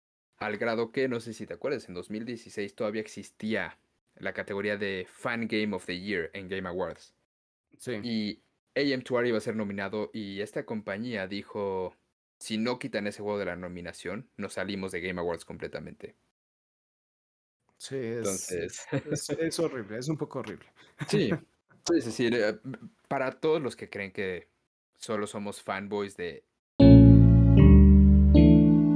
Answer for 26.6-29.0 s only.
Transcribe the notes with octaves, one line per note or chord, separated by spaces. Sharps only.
B1 A#2 F3 A3 C#4
D2 D3 G3
E3 A3 D4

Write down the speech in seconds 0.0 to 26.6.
Al grado que, no sé si te acuerdas, en 2016 todavía existía la categoría de Fan Game of the Year en Game Awards. Sí. Y AM2R iba a ser nominado y esta compañía dijo, si no quitan ese juego de la nominación, nos salimos de Game Awards completamente. Sí, es, es, horrible, es un poco horrible. Sí, es decir, eh, para todos los que creen que solo somos fanboys de